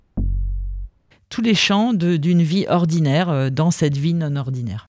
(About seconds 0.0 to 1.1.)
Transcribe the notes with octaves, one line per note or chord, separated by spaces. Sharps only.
F#1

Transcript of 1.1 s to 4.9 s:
tous les champs d'une vie ordinaire euh, dans cette vie non ordinaire.